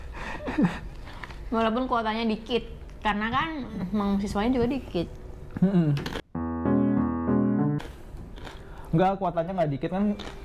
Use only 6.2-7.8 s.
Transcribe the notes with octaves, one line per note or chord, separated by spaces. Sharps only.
E2
B2 G#3 C#4
E2
B2 G#3 C#4
D3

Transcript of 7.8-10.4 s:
Enggak, kuotanya nggak dikit kan